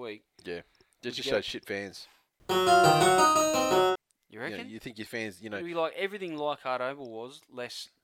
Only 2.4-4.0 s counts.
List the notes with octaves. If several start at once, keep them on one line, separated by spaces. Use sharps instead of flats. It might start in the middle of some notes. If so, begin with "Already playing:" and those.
F#3
F4
D#3 G5
F#3 F#5
D#4
D#4
C4
F#3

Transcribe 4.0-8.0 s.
You You, know, reckon? you think your fans, you know, It'd be like everything like Hard Oval was, less